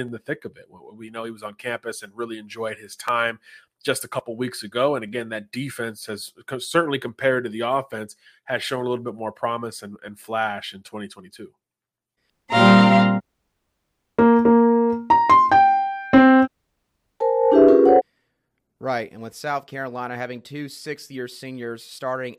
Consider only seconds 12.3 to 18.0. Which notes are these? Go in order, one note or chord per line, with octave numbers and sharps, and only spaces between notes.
A#2 G3 C4 F5 A#5 C6
A#3
A#3
A#5
C6
G5
C4
A#4 C5 G#5 A5
D4 E4 G4 G#4 B4 E5
C#4 F4 G4 G#4 A#4 B4
A4 C5 C#5 F#5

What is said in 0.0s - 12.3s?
in the thick of it. We know he was on campus and really enjoyed his time just a couple weeks ago. And again, that defense has certainly compared to the offense has shown a little bit more promise and, and flash in 2022.